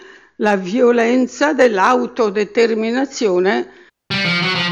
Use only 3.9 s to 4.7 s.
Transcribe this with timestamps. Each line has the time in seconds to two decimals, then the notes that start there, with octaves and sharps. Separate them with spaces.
4.11 G3
4.25 F3
4.42 F#3
4.55 F3